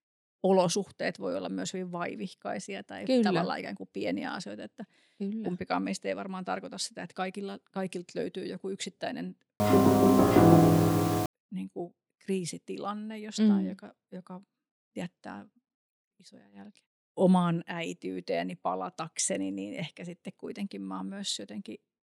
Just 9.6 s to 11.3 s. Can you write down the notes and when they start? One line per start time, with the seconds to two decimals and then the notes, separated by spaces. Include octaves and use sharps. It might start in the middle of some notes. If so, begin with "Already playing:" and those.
Already playing: G#2
9.70 G3 C4
9.86 G#2
10.03 G3 C4
10.19 A#1
10.36 G#2 E3
10.52 A#1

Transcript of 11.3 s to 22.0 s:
niin kuin kriisitilanne jostain, mm. joka, joka jättää isoja jälkiä. Omaan äityyteeni palatakseni, niin ehkä sitten kuitenkin mä oon myös jotenkin